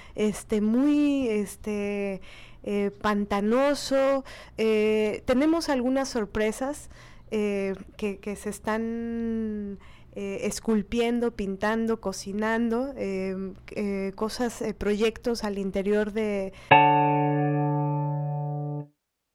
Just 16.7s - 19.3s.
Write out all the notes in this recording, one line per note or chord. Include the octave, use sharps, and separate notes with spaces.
D3 C#5 F#5 A5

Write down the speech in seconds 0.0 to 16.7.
este, muy este, eh, pantanoso. Eh, tenemos algunas sorpresas que, que se están eh, esculpiendo, pintando, cocinando, em, eh, cosas, eh, proyectos al interior de,